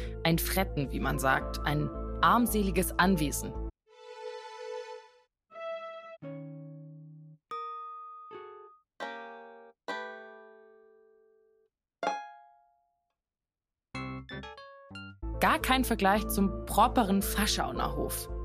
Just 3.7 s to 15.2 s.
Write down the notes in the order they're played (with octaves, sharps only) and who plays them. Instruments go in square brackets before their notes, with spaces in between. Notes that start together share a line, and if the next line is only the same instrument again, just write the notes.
[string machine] A4 B4 A5
[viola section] E5
[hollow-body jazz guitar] D#3 C#4 C#5
[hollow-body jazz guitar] A#4 [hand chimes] D#6
[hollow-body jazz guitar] F#4 G#4 A4
[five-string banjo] A#3 C#4 G4
A3 G4 B4
F5 G#5
[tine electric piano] C2 C3 C4 C#6 E6 C7
C#2 G3 C4 A6
A4 D5 G#5
C#5
G2 F6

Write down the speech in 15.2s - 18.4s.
Gar kein Vergleich zum properen Faschauner Hof.